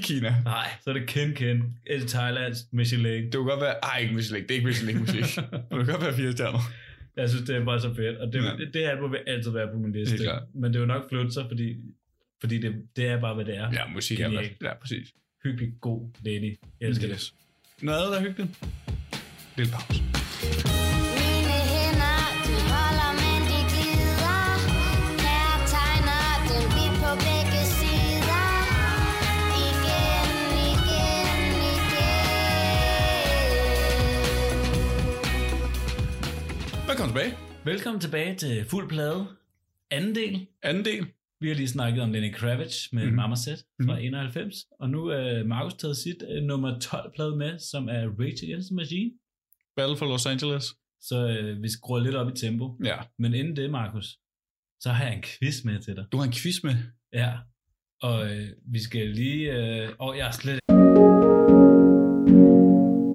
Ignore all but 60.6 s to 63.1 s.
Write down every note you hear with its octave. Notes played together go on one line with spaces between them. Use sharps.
F#3 A#3 C#4 D#5
G#4
A#4
F#3 A#3 C#4
F#3 A#3 C#4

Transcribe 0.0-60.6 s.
Kina. Nej, så er det Ken Ken, El Thailands, Michelin. Det kunne godt være, ej, ikke Michelin, det er ikke Michelin musik. Men det kan godt være fire stjerner. Jeg synes, det er bare så fedt. Og det, Ja. det, det her album vil altid være på min liste. Klart. Men det er jo nok flytte sig, fordi, fordi det, det er bare, hvad det er. Ja, musik er Genialt. Ja, præcis. Hyggelig, god, Lenny. Jeg elsker det. Yes. Noget andet, der er hyggeligt? Lille pause. Velkommen tilbage. Velkommen tilbage til Fuld Plade. Anden del. Anden del. Vi har lige snakket om Lenny Kravitz med Mhm. mm-hmm. Mama Set fra Mhm. 91. Og nu er Markus taget sit uh, nummer 12 plade med, som er Rage Against the Machine. Battle for Los Angeles. Så uh, vi skruer lidt op i tempo. Ja. Men inden det, Markus, så har jeg en quiz med til dig. Du har en quiz med. Ja. Og øh, vi skal lige... Øh, og jeg har slet